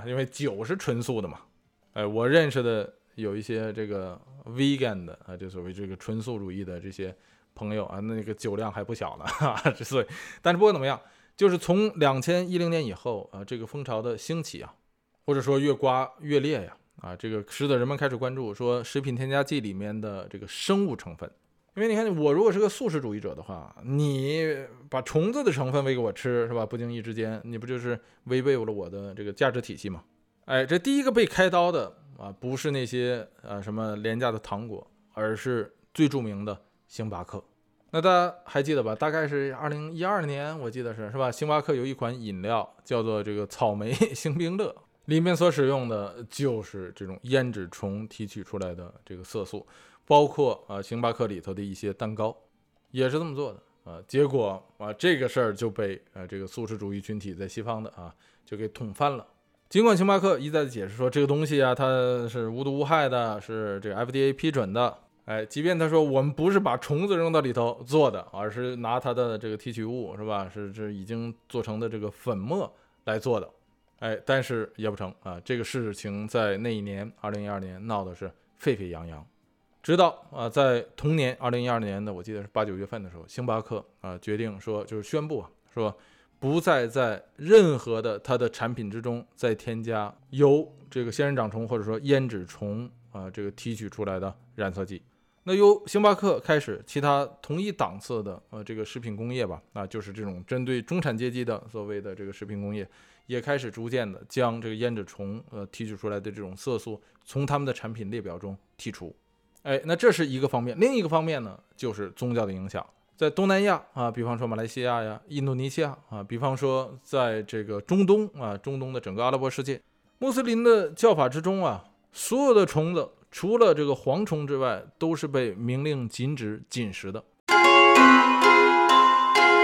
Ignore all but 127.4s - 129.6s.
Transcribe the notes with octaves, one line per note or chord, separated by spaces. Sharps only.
F4 G#4
C#5
C4 B4
F4 G#4
C4
F4 G#4